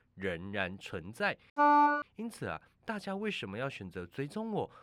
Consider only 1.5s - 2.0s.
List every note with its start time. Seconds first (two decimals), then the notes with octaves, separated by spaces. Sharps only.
1.58 D4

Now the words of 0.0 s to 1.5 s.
仍然存在。